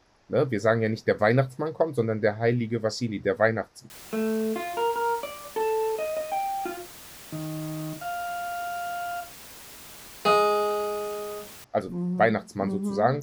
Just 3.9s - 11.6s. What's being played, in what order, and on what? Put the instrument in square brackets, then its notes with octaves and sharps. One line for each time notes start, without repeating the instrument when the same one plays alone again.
[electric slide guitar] A3
F4
A#4
A#4
D5
A4
D#5
D#5
G5
F4
[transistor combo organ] D#3
F5
[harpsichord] G#3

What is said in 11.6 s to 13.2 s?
also mhm. Weihnachtsmann mhm. sozusagen.